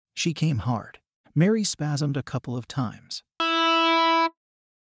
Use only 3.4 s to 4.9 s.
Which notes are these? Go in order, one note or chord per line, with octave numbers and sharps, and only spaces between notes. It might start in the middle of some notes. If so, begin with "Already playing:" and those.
Already playing: E4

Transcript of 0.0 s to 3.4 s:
She came hard. Mary spasmed a couple of times,